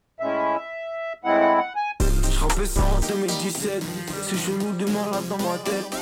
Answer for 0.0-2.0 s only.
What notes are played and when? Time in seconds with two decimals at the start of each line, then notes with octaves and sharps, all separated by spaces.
0.20 A2 G#3 C#4 E4 E5
1.24 A2 G#3 C4 E4 F#5
1.41 F#5
1.58 F#5
1.76 G#5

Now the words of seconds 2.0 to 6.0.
Je rappelais ça en 2017. C'est chelou de malade dans ma tête.